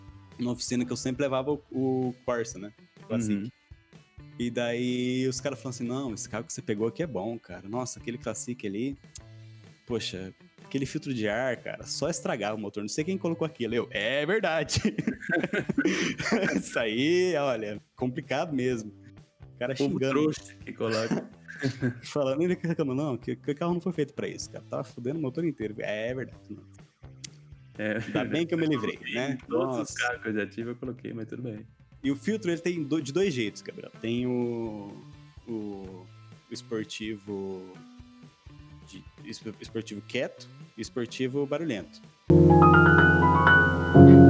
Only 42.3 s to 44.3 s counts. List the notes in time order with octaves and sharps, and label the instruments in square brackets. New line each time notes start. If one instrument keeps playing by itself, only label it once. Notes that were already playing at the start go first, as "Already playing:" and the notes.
Already playing: [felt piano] F2 D#3
G#5
D#6
F6
F#6
F#6
B5
C#6
F#6
F#2 C#3 F3